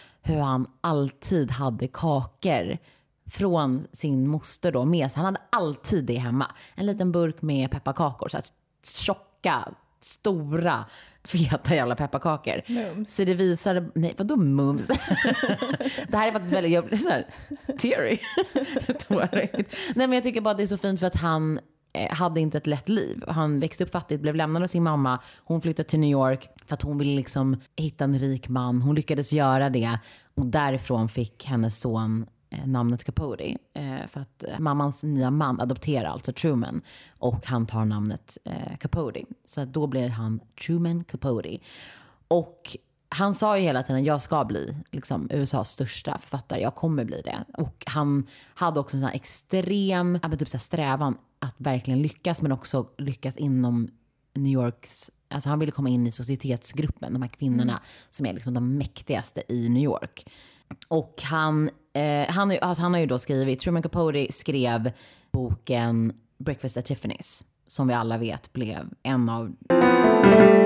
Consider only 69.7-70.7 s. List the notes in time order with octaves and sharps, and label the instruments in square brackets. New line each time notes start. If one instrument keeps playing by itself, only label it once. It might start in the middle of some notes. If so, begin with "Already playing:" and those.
Already playing: [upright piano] E3 F3 C4
B3
A3
G3
A3
G3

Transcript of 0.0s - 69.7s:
hur han alltid hade kakor från sin moster då med sig. Han hade alltid det hemma. En liten burk med pepparkakor. Så här tjocka, stora, feta jävla pepparkakor. Mums. Så det visar, nej vadå mums? det här är faktiskt väldigt, jag blir så här teary. Nej men jag tycker bara det är så fint för att han eh, hade inte ett lätt liv. Han växte upp fattigt, blev lämnad av sin mamma. Hon flyttade till New York för att hon ville liksom hitta en rik man. Hon lyckades göra det och därifrån fick hennes son namnet Capote. Eh, för att eh, mammans nya man adopterar alltså Truman och han tar namnet eh, Capote. Så att då blir han Truman Capote. Och han sa ju hela tiden, jag ska bli liksom, USAs största författare, jag kommer bli det. Och han hade också en sån extrem typ så strävan att verkligen lyckas, men också lyckas inom New Yorks, alltså han ville komma in i societetsgruppen, de här kvinnorna som är liksom de mäktigaste i New York. Och han, eh, han, alltså han har ju då skrivit, Truman Capote skrev boken Breakfast at Tiffany's, som vi alla vet blev en av